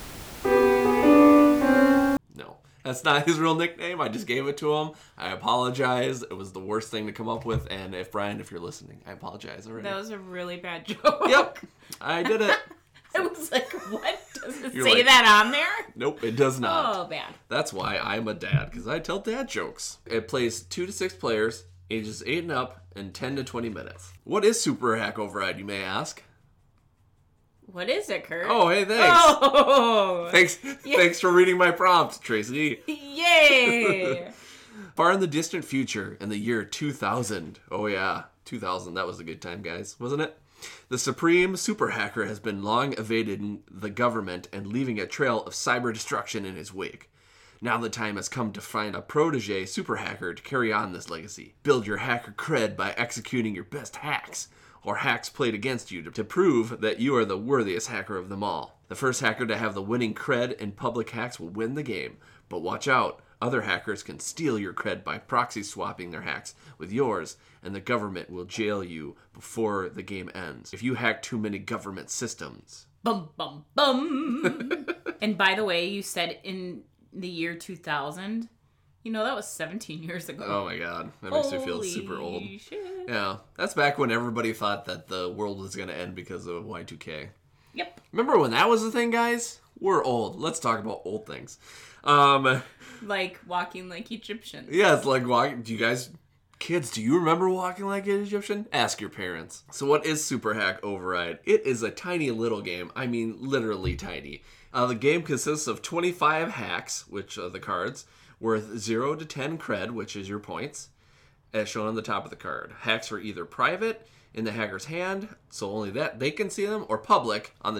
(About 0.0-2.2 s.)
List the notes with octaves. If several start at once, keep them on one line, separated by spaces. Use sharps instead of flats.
B3 G4
B3 G#4
D4
C4 C#4